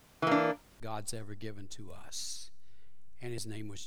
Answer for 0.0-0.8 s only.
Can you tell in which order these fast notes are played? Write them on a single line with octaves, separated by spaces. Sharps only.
E3 A#3 D4